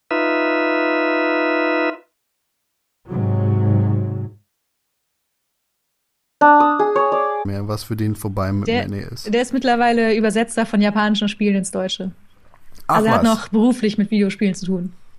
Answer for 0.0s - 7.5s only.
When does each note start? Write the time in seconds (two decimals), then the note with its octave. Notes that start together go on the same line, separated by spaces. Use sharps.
0.11 D#4 F4 B4 E5
3.07 G#2 C3 F#3
6.41 D4
6.60 D#6
6.79 G#4
6.96 C#5
7.12 D5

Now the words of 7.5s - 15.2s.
mehr, was für den vorbei mit Der, mir ist? der ist mittlerweile Übersetzer von japanischen Spielen ins Deutsche. Ach also er hat was, noch beruflich mit Videospielen zu tun.